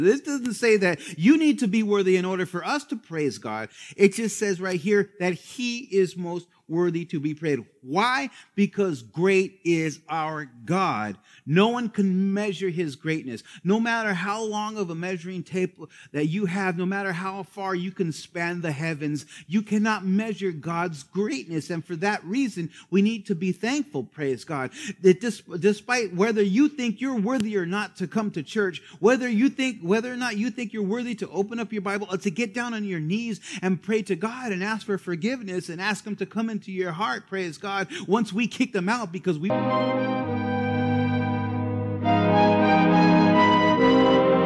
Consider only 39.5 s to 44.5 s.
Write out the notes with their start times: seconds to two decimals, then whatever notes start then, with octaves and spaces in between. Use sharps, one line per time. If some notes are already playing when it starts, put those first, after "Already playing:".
Already playing: B2 G#3 C4 D#4
39.70 C6
39.99 G5
40.27 G#2 D#3 B3 G5
42.03 G#2 F3 G#3 B3 D#4 F5
42.32 G#5
42.62 G5
42.91 G#5
43.35 B5
43.78 F2 C3 D#3 G3 C4 B5